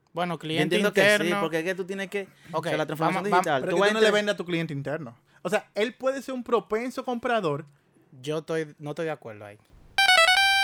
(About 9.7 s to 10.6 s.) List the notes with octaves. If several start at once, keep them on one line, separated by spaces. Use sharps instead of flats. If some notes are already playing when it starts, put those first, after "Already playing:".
G5
F#5
E5
F#5
G5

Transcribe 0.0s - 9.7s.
Bueno, cliente entiendo interno. que sí, porque es que tú tienes que... Ok, o sea, la transformación vamos- digital. Pero tú que tú no a le vendes a tu cliente interno. O sea, él puede ser un propenso comprador. Yo estoy, no estoy de acuerdo ahí.